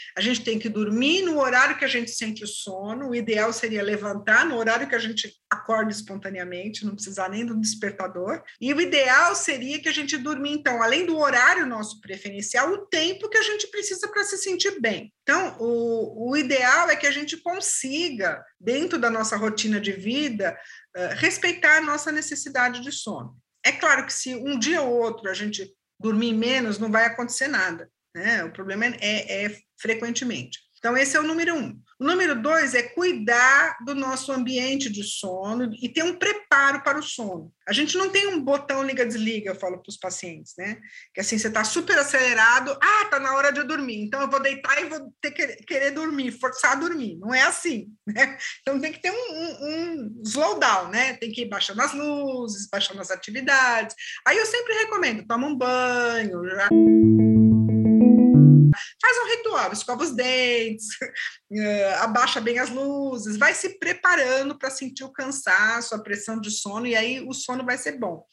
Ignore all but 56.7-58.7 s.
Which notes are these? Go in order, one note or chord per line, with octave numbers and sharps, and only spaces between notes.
A3 E4
A3
A2
A3
A2
A2
A3
A3
B3
B3
D3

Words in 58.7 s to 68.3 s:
faz um ritual, escova os dentes, eh, abaixa bem as luzes, vai se preparando para sentir o cansaço, a pressão de sono, e aí o sono vai ser bom.